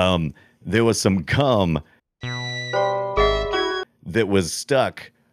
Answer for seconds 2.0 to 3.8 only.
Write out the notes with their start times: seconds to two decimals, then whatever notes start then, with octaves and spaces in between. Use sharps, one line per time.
2.23 B2 B6
2.73 G3 C5 C#5 C6
3.17 G#1 G#4 D#5 E5 F#5
3.53 E4 F#4 G#6